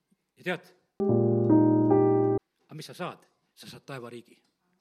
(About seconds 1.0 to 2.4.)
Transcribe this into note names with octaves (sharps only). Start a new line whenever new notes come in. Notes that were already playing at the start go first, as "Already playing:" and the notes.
Already playing: G#3 G4
A#2
D#4
G4